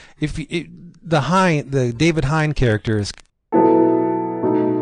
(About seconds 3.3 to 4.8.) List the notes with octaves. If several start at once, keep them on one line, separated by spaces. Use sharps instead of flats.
B2 F#3 B3 E4 A4
B2 A3 D#4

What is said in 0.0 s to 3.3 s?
If it, the Hine, the David Hine character is